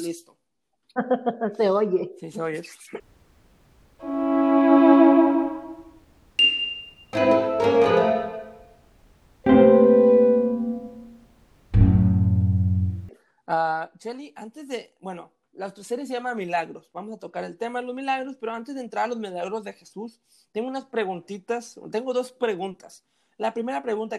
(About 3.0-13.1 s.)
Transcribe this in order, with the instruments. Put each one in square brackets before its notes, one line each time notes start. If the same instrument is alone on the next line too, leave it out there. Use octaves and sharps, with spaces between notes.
[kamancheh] C#4 E4
[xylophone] F7
[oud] C4 E4 B4
A4
A#3 C#4 A#4
F3 G#3 B4
A3
[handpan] A3 C4 [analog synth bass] A#3 [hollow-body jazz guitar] G4 C5 [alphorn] B4
[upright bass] F#2 A2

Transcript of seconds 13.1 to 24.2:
Uh, Chelly, antes de, bueno, la otra serie se llama Milagros. Vamos a tocar el tema de los milagros, pero antes de entrar a los milagros de Jesús, tengo unas preguntitas, tengo dos preguntas. la primera pregunta